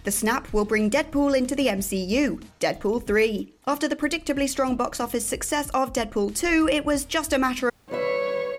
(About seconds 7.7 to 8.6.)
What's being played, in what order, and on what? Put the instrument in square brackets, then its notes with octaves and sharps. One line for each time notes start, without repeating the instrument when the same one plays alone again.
[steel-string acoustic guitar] G3 B4 E5 [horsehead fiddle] C#5